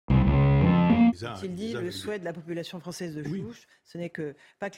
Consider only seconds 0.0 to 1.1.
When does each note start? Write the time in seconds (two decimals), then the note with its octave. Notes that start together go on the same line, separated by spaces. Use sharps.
0.10 C2
0.27 C#2
0.61 F2
0.90 A#3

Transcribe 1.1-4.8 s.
Il dit le souhait de la population française de Chouche, ce n'est que pas que